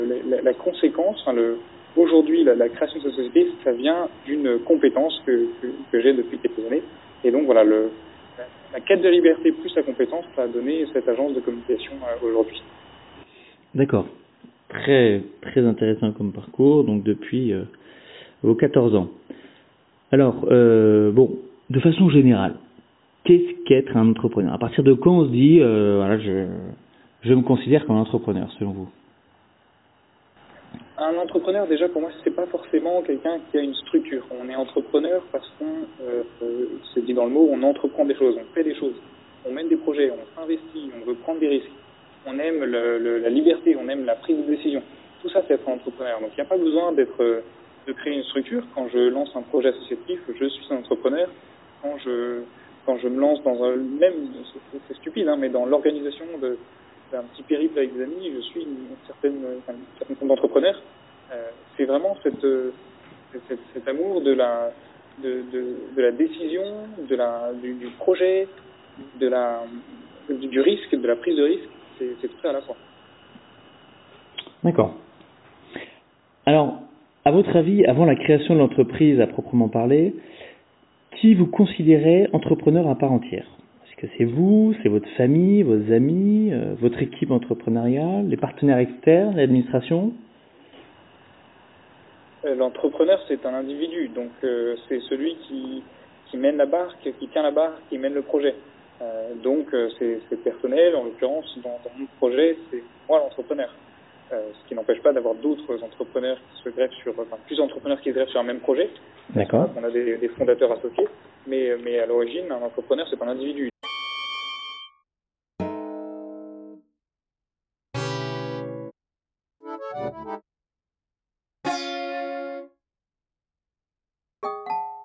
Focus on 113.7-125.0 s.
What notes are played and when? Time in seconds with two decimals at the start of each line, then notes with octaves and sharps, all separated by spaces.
113.83 C#6 D6 G7
115.60 G#3 D#4 A4 B4 E5 G5
117.94 B2 D3 E3 A3 C#4 G4 B4
119.63 D4 E4 A4
119.79 A4 C#5
119.93 D2 A#2 C#3 G3 D5 F#5
120.09 D2 E4
120.24 G#3 D#4 E4 G4 A4
121.65 C#4 F4
124.43 G#4 D#5 G5 D#6
124.66 F#5 A5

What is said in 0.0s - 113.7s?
la, conséquence, aujourd'hui la, création de cette société, ça vient d'une compétence que, j'ai depuis quelques années. Et donc voilà, la, quête de liberté plus la compétence, ça a donné cette agence de communication euh, aujourd'hui. D'accord. Très, très intéressant comme parcours, donc depuis euh, vos 14 ans. Alors, euh, bon, de façon générale, qu'est-ce qu'être un entrepreneur? À partir de quand on se dit, euh, voilà, je, je me considère comme un entrepreneur, selon vous? Un entrepreneur, déjà, pour moi, c'est pas forcément quelqu'un qui a une structure. On est entrepreneur parce qu'on, euh, euh, c'est dit dans le mot, on entreprend des choses, on fait des choses, on mène des projets, on s'investit, on veut prendre des risques, on aime la liberté, on aime la prise de décision. Tout ça, c'est être entrepreneur. Donc, il n'y a pas besoin d'être, euh, de créer une structure. Quand je lance un projet associatif, je suis un entrepreneur. Quand je, quand je me lance dans un, même, c'est- stupide, hein, mais dans l'organisation d'un petit périple avec des amis, je suis une certaine, enfin, une certaine forme d'entrepreneur. Euh, c'est vraiment euh, cette- cet amour de la, de, de, la décision, de la, du, projet, de la, du, risque, de la prise de risque. C'est, tout à la fois. D'accord. Alors, à votre avis, avant la création de l'entreprise à proprement parler, qui vous considérez entrepreneur à part entière Est-ce que c'est vous, c'est votre famille, vos amis, euh, votre équipe entrepreneuriale, les partenaires externes, l'administration? Euh, L'entrepreneur, c'est un individu, donc euh, c'est celui qui, mène la barque, qui tient la barque, qui mène le projet. Donc c'est personnel, en l'occurrence, dans mon projet, c'est moi l'entrepreneur. Euh, ce qui n'empêche pas d'avoir d'autres entrepreneurs qui se greffent sur, enfin, plusieurs entrepreneurs qui se greffent sur un même projet. D'accord. On a des, des fondateurs associés. mais, mais à l'origine, un entrepreneur, c'est pas un individu.